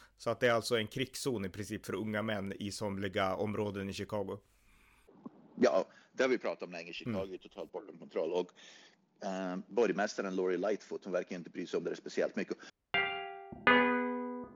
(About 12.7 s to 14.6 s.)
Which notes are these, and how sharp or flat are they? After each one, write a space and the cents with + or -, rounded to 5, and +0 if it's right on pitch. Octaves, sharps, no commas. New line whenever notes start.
G4 +0 F5 +0 G#5 -15
B3 +0 G#4 -30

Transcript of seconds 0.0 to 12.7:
Så att det är alltså en krigszon i princip för unga män i somliga områden i Chicago. Ja, det har vi pratat om länge. Chicago mm. är totalt bortom kontroll. Och eh, borgmästaren Laurie Lightfoot, hon verkar inte bry sig om det speciellt mycket.